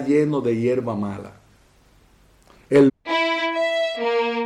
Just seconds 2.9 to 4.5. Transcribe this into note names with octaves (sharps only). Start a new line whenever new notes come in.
E4
E5
A#3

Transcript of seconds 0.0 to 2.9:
lleno de hierba mala. El